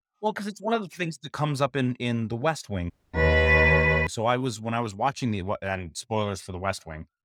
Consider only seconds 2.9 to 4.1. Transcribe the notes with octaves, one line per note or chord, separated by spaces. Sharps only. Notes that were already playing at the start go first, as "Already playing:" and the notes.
D#2 B4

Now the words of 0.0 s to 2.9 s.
Well, because it's one of the things that comes up in in the West Wing.